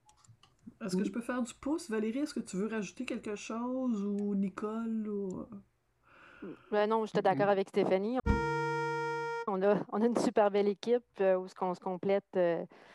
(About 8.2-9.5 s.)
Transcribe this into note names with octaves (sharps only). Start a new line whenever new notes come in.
D3 E4 A#4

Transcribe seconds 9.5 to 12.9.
On a, on a une super belle équipe euh, où on se complète euh,